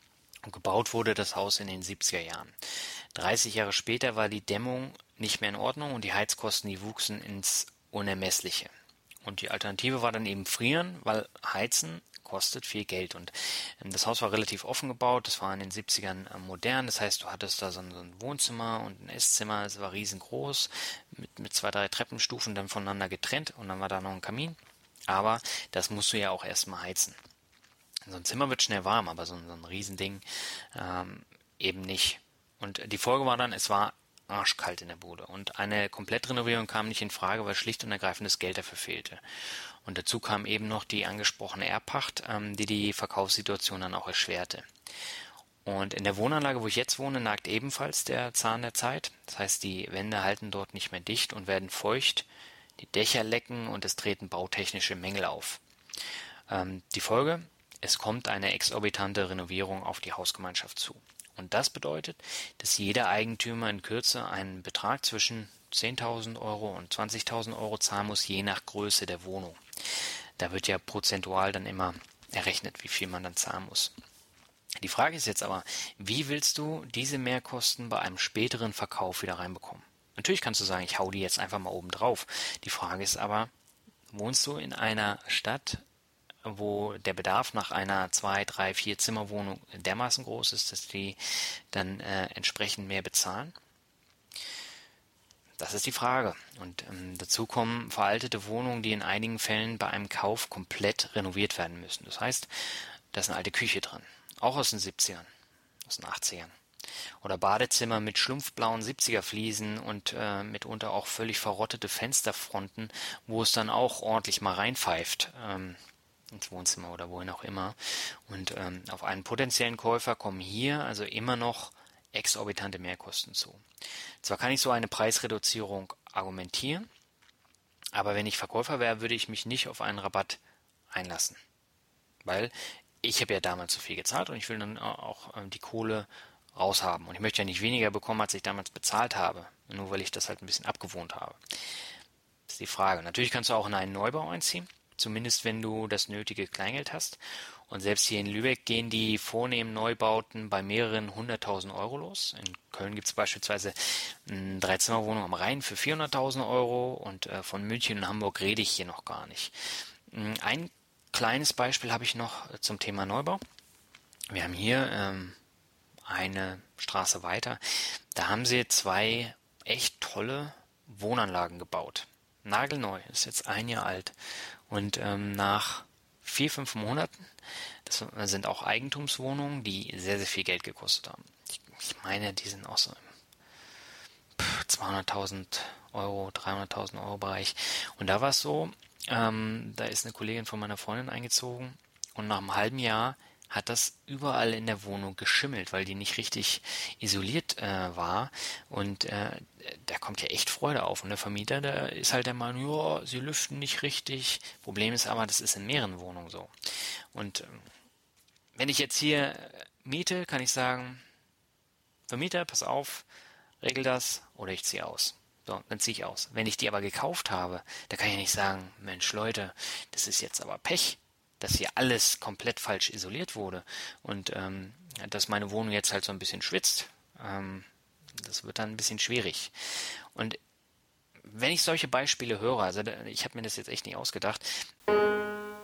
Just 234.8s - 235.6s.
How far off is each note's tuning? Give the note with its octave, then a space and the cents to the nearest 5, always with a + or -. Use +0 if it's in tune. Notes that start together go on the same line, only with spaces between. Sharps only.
G#3 +5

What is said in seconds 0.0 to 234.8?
und gebaut wurde das Haus in den 70er Jahren. 30 Jahre später war die Dämmung nicht mehr in Ordnung und die Heizkosten, die wuchsen ins Unermessliche. Und die Alternative war dann eben frieren, weil Heizen kostet viel Geld. Und ähm, das Haus war relativ offen gebaut, das war in den 70ern äh, modern, das heißt, du hattest da so ein, Wohnzimmer und ein Esszimmer, es war riesengroß, mit, mit zwei, drei Treppenstufen dann voneinander getrennt und dann war da noch ein Kamin. Aber das musst du ja auch erstmal heizen. So ein Zimmer wird schnell warm, aber so ein, so ein Riesending ähm, eben nicht. Und die Folge war dann, es war arschkalt in der Bude. Und eine Komplettrenovierung kam nicht in Frage, weil schlicht und ergreifend das Geld dafür fehlte. Und dazu kam eben noch die angesprochene Erbpacht, ähm, die die Verkaufssituation dann auch erschwerte. Und in der Wohnanlage, wo ich jetzt wohne, nagt ebenfalls der Zahn der Zeit. Das heißt, die Wände halten dort nicht mehr dicht und werden feucht, die Dächer lecken und es treten bautechnische Mängel auf. Ähm, die Folge? Es kommt eine exorbitante Renovierung auf die Hausgemeinschaft zu. Und das bedeutet, dass jeder Eigentümer in Kürze einen Betrag zwischen 10.000 Euro und 20.000 Euro zahlen muss, je nach Größe der Wohnung. Da wird ja prozentual dann immer errechnet, wie viel man dann zahlen muss. Die Frage ist jetzt aber, wie willst du diese Mehrkosten bei einem späteren Verkauf wieder reinbekommen? Natürlich kannst du sagen, ich hau die jetzt einfach mal oben drauf. Die Frage ist aber, wohnst du in einer Stadt, wo der Bedarf nach einer zwei, drei, vier Zimmerwohnung dermaßen groß ist, dass die dann äh, entsprechend mehr bezahlen? Das ist die Frage. Und ähm, dazu kommen veraltete Wohnungen, die in einigen Fällen bei einem Kauf komplett renoviert werden müssen. Das heißt, da ist eine alte Küche drin. Auch aus den 70ern, aus den 80ern. Oder Badezimmer mit schlumpfblauen 70er Fliesen und äh, mitunter auch völlig verrottete Fensterfronten, wo es dann auch ordentlich mal reinpfeift. Ähm, ins Wohnzimmer oder wohin auch immer. Und ähm, auf einen potenziellen Käufer kommen hier also immer noch exorbitante Mehrkosten zu. Zwar kann ich so eine Preisreduzierung argumentieren, aber wenn ich Verkäufer wäre, würde ich mich nicht auf einen Rabatt einlassen. Weil ich habe ja damals zu viel gezahlt und ich will dann auch ähm, die Kohle raushaben. Und ich möchte ja nicht weniger bekommen, als ich damals bezahlt habe. Nur weil ich das halt ein bisschen abgewohnt habe. Das ist die Frage. Natürlich kannst du auch in einen Neubau einziehen. Zumindest wenn du das nötige Kleingeld hast. Und selbst hier in Lübeck gehen die vornehmen Neubauten bei mehreren hunderttausend Euro los. In Köln gibt es beispielsweise eine Dreizimmerwohnung am Rhein für 400.000 Euro und äh, von München und Hamburg rede ich hier noch gar nicht. Ein kleines Beispiel habe ich noch zum Thema Neubau. Wir haben hier ähm, eine Straße weiter. Da haben sie zwei echt tolle Wohnanlagen gebaut. Nagelneu, ist jetzt ein Jahr alt. Und ähm, nach vier, fünf Monaten, das sind auch Eigentumswohnungen, die sehr, sehr viel Geld gekostet haben. Ich, ich meine, die sind auch so im 200.000 Euro, 300.000 Euro Bereich. Und da war es so, ähm, da ist eine Kollegin von meiner Freundin eingezogen und nach einem halben Jahr hat das überall in der Wohnung geschimmelt, weil die nicht richtig isoliert äh, war. Und äh, da kommt ja echt Freude auf. Und der Vermieter, der ist halt der Meinung, ja, sie lüften nicht richtig. Problem ist aber, das ist in mehreren Wohnungen so. Und äh, wenn ich jetzt hier miete, kann ich sagen, Vermieter, pass auf, regel das oder ich ziehe aus. So, dann ziehe ich aus. Wenn ich die aber gekauft habe, da kann ich nicht sagen, Mensch Leute, das ist jetzt aber Pech dass hier alles komplett falsch isoliert wurde und ähm, dass meine Wohnung jetzt halt so ein bisschen schwitzt. Ähm, das wird dann ein bisschen schwierig. Und wenn ich solche Beispiele höre, also ich habe mir das jetzt echt nicht ausgedacht,